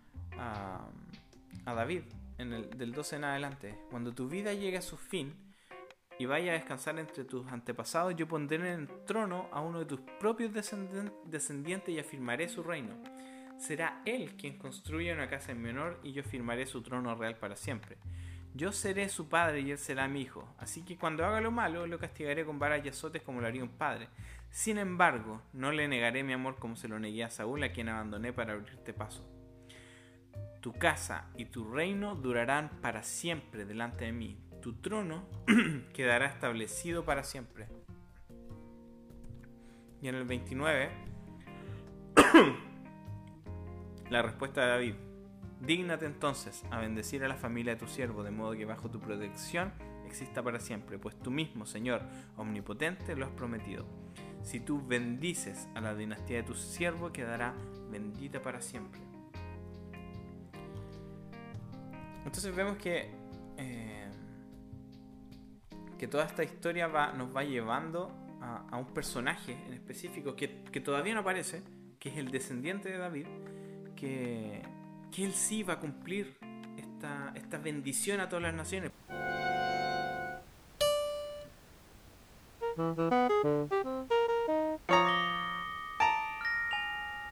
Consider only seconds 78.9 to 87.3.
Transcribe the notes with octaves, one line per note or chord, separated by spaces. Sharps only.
G1 D2 C4 F4 F#5
D5
A#4
E3
E3
B3
G#4
D3
G4
C4
A#4
A#4
D#4
F3 C#5 A#5 D#6 C#7
D6 A#6 G7
A5 A#5 D7
F6 A#6
G#5 F7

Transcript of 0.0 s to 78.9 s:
a, David, en el, del 12 en adelante. Cuando tu vida llegue a su fin y vaya a descansar entre tus antepasados, yo pondré en el trono a uno de tus propios descendientes y afirmaré su reino. Será él quien construya una casa en mi honor y yo firmaré su trono real para siempre. Yo seré su padre y él será mi hijo. Así que cuando haga lo malo, lo castigaré con varas y azotes como lo haría un padre. Sin embargo, no le negaré mi amor como se lo negué a Saúl, a quien abandoné para abrirte paso. tu casa y tu reino durarán para siempre delante de mí. Tu trono quedará establecido para siempre. Y en el 29, la respuesta de David. Dígnate entonces a bendecir a la familia de tu siervo, de modo que bajo tu protección exista para siempre, pues tú mismo, Señor omnipotente, lo has prometido. Si tú bendices a la dinastía de tu siervo, quedará bendita para siempre. Entonces vemos que, eh, que toda esta historia va, nos va llevando a, un personaje en específico que, todavía no aparece, que es el descendiente de David, que, que él sí va a cumplir esta, esta bendición a todas las naciones.